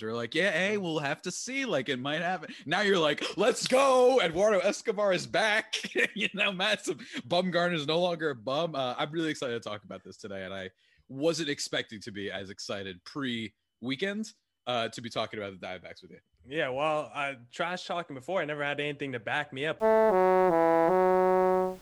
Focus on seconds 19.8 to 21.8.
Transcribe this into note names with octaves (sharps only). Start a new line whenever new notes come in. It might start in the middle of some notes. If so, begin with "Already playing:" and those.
Already playing: A3
F#3
E3
F#3